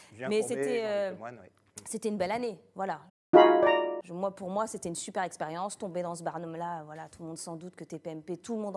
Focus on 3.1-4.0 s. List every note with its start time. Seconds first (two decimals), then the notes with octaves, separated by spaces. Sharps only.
3.33 D#4 F4 F#4 G#4 F5 B5
3.63 D5 A#5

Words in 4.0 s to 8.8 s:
moi, pour moi, c'était une super expérience. Tomber dans ce barnum-là, voilà, tout le monde s'en doute que TPMP, tout le monde